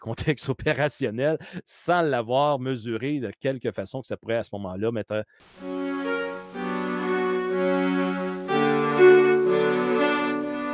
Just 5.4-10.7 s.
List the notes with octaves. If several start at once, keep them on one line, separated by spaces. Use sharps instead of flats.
F#3 C#4
A#4
F#3 B3 D4 G4
F#4
F#3 C#4
D3 A#3 D4 G4
F#4
D3 F#3 B3 D4
D4
B3 D4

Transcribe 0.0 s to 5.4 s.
contextes opérationnels sans l'avoir mesuré de quelque façon que ça pourrait à ce moment-là mettre